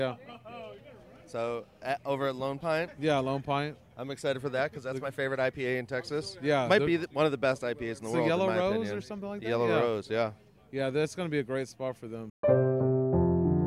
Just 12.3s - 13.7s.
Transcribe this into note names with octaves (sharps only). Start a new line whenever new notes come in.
D5
C3 C5
C3
F2
D3